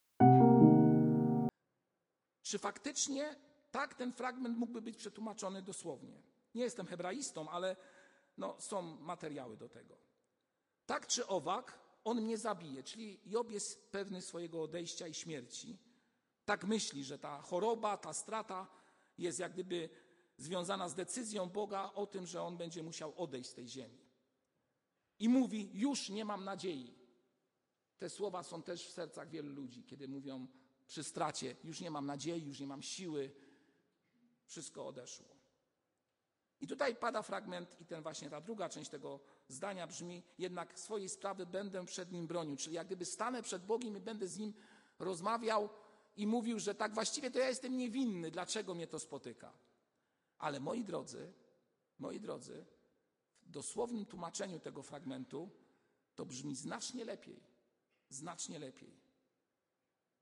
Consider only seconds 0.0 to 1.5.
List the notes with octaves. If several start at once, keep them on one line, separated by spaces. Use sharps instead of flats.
C3 F#5
A#3
D#3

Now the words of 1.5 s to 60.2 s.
Czy faktycznie tak ten fragment mógłby być przetłumaczony dosłownie? Nie jestem hebraistą, ale no, są materiały do tego. Tak czy owak, on mnie zabije, czyli Job jest pewny swojego odejścia i śmierci tak myśli, że ta choroba, ta strata jest jak gdyby związana z decyzją Boga o tym, że on będzie musiał odejść z tej ziemi. I mówi: Już nie mam nadziei. Te słowa są też w sercach wielu ludzi, kiedy mówią przy stracie: Już nie mam nadziei, już nie mam siły, wszystko odeszło. I tutaj pada fragment, i ten właśnie ta druga część tego zdania brzmi: Jednak swojej sprawy będę przed nim bronił. Czyli jak gdyby stanę przed Bogiem i będę z nim rozmawiał i mówił, że tak właściwie to ja jestem niewinny, dlaczego mnie to spotyka. Ale moi drodzy, moi drodzy, w dosłownym tłumaczeniu tego fragmentu to brzmi znacznie lepiej. Znacznie lepiej.